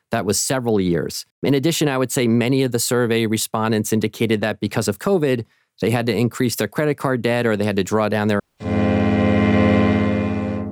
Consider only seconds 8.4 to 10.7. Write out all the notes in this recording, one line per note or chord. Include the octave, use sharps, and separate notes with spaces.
F2 G#2